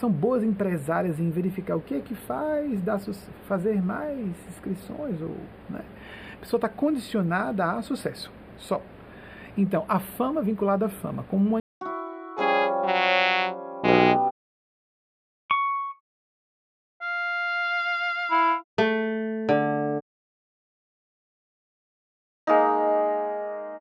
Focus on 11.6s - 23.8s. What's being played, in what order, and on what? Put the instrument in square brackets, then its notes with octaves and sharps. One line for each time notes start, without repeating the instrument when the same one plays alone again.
[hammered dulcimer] E4 F#4
[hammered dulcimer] F3 G3 C#4 [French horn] G#4
[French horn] F#3
[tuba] B1 [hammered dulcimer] B2 G4 [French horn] G#3
[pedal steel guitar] C#6
[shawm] F5
[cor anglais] E4
[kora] A3
D3
[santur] G#3 A#3 D#4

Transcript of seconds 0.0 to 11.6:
são boas empresárias em verificar o que é que faz, dar, fazer mais inscrições. Ou, né? A pessoa está condicionada a sucesso, só. Então, a fama vinculada à fama, como uma